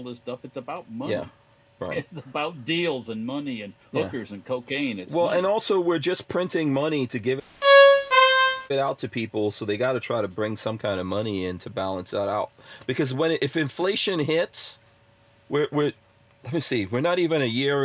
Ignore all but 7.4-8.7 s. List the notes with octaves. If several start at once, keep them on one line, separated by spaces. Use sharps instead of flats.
C#5
C5